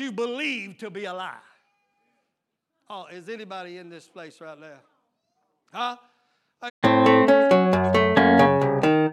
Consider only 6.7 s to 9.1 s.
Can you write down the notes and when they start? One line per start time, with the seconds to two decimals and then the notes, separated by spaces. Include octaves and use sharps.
6.84 A2 C4
7.06 A3
7.28 C#4
7.51 F#3
7.73 F#2
7.94 A3
8.17 F#2 A#3 C#4
8.39 C#3
8.61 C2
8.83 D#3